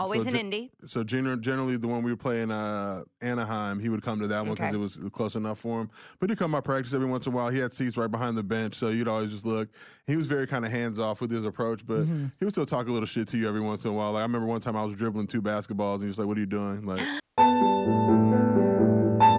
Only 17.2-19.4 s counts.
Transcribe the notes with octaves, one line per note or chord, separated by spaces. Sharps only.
B3 A5
G3
A2
A2
B3
G3
A2
A2
A5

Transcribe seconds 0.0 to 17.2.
Always so in ge- Indy. So gener- generally, the one we would play in uh, Anaheim, he would come to that one because Okay. it was close enough for him. But he'd come by practice every once in a while. He had seats right behind the bench, so you'd always just look. He was very kind of hands off with his approach, but Mm-hmm. he would still talk a little shit to you every once in a while. Like I remember one time I was dribbling two basketballs, and he's like, "What are you doing? Like